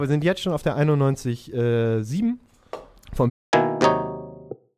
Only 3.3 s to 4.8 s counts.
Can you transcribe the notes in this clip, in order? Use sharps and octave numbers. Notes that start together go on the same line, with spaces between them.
B2 D#3 A#3 E4 G#5
D#2 C3 F#3 D#4 C#5